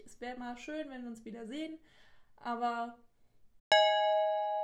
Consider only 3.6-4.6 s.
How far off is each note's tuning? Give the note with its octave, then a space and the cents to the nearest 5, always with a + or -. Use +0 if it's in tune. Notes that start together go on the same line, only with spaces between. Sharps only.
D#5 +20 G#5 +0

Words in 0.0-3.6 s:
Es wäre mal schön, wenn wir uns wieder sehen. Aber